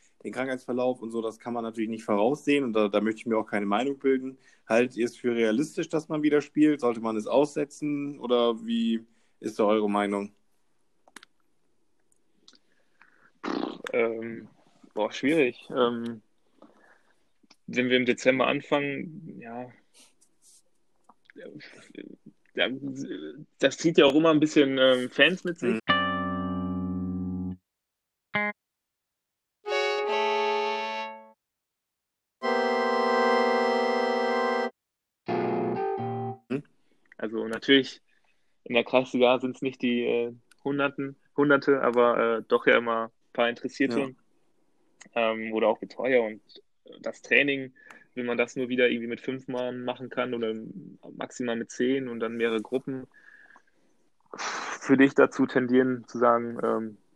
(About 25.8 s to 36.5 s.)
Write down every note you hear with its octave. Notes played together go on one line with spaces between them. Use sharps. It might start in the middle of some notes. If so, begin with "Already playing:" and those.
F#2 C4 D5
G#3
F#4 G#4 C#5
A3 C#5
A#3 B3 G4 C5 E5 C6
B2 F#3 A3 B3 F4 G#4
G4 A4
A#2 G4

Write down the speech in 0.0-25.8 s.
den Krankheitsverlauf und so, das kann man natürlich nicht voraussehen und da, da möchte ich mir auch keine Meinung bilden. Haltet ihr es für realistisch, dass man wieder spielt? Sollte man es aussetzen oder wie ist da eure Meinung? Ähm, boah, schwierig. Ähm, wenn wir im Dezember anfangen, ja, das zieht ja auch immer ein bisschen ähm, Fans mit sich.